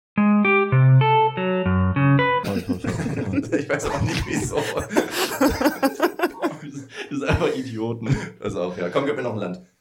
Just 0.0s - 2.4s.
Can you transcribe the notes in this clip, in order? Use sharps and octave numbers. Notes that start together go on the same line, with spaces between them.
G#3
G4
C3
A4
F#3
F#2
C#3
B4